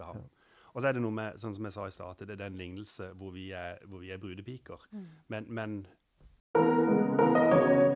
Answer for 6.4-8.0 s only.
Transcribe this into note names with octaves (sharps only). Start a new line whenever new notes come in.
E3 B3 A#4
C#3 G#3 B3
E3 B3 A#4
D#5
C#3 F#3 B3 C#5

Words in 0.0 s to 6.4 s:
ved ham. Og så er det noe med, sånn som jeg sa i stad, det er den lignelse hvor vi er, hvor vi er brudepiker. Men, men